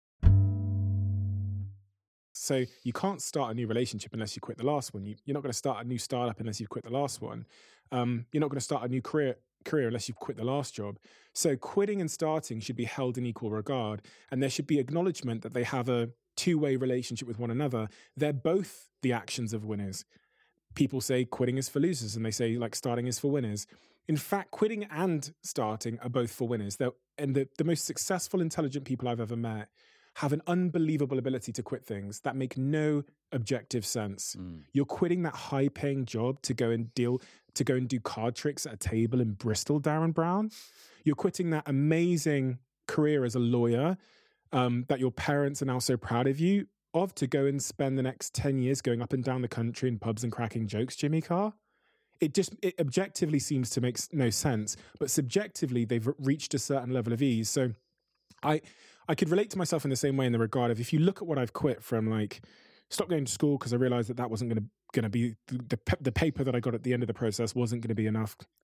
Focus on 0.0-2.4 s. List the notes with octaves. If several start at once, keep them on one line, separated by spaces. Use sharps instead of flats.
G2 A3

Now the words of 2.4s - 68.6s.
So you can't start a new relationship unless you quit the last one. You, are not going to start a new startup unless you quit the last one. Um, you're not going to start a new career career unless you've quit the last job. So quitting and starting should be held in equal regard, and there should be acknowledgement that they have a two way relationship with one another. They're both the actions of winners. People say quitting is for losers, and they say like starting is for winners. In fact, quitting and starting are both for winners. They're, and the, the most successful, intelligent people I've ever met have an unbelievable ability to quit things that make no objective sense. Mm. You're quitting that high paying job to go and deal, to go and do card tricks at a table in Bristol, Derren Brown. You're quitting that amazing career as a lawyer um, that your parents are now so proud of you of to go and spend the next 10 years going up and down the country in pubs and cracking jokes, Jimmy Carr. It just it objectively seems to make no sense, but subjectively they've reached a certain level of ease. So I I could relate to myself in the same way in the regard of if you look at what I've quit from like stop going to school because I realized that that wasn't going to going to be the, the, the paper that I got at the end of the process wasn't going to be enough,